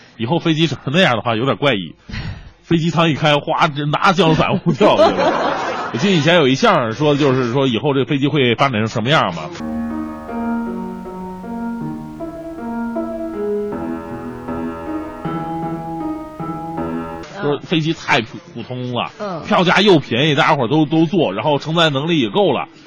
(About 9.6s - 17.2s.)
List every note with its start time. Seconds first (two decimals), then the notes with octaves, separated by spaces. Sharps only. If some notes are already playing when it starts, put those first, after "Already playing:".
Already playing: D#2
9.90 D#4
10.28 A#3
10.66 F#3
11.05 F#3
11.43 A#3
11.81 D#3
12.20 E4
12.58 A#3
12.96 E4
13.33 G#3
13.72 E2
14.10 B2
14.48 E2
14.86 D#4
15.25 E3
15.62 E3
16.00 D#4
16.39 E3
16.77 E2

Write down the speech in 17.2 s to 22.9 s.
说飞机太普普通了，嗯票价又便宜，大家伙儿都都坐，然后承载能力也够了。